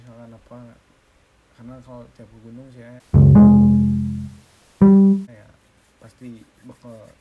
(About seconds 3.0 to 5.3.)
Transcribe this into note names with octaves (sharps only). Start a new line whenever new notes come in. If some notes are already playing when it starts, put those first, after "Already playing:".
F#1 C#2
F1 G#3
G3